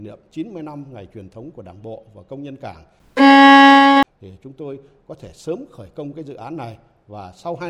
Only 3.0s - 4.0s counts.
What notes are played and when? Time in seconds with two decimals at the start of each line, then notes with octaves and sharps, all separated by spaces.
3.18 C#4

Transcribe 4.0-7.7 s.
thì chúng tôi có thể sớm khởi công cái dự án này và sau 2